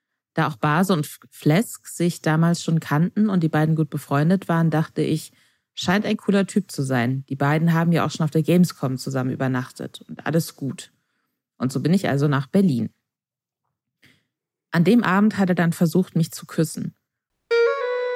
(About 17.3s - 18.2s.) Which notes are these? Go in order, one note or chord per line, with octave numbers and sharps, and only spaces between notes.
A#4
C#5
B4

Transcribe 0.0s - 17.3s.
Da auch Base und Flesk sich damals schon kannten und die beiden gut befreundet waren, dachte ich, scheint ein cooler Typ zu sein. Die beiden haben ja auch schon auf der Gamescom zusammen übernachtet und alles gut. Und so bin ich also nach Berlin. An dem Abend hat er dann versucht, mich zu küssen.